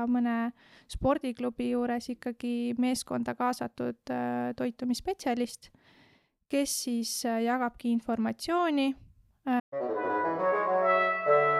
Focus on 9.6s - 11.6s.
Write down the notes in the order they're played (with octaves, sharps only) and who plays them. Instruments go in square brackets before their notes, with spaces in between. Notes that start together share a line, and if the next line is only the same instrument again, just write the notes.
[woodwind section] C#3
B2
A2
[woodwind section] G#2 [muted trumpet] B4
[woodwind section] F#2
G#2
E3
[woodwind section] F#3 [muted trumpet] C#5
[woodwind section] G#3
F#3
[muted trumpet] E5
[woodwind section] D3 [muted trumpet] E5